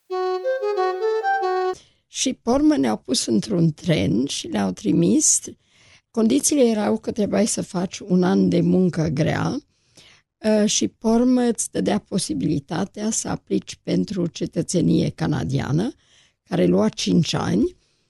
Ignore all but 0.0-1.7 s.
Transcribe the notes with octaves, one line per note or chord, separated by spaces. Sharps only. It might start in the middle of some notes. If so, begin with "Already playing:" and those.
F#4
C5
G#4
F#4
A4
G5
F#4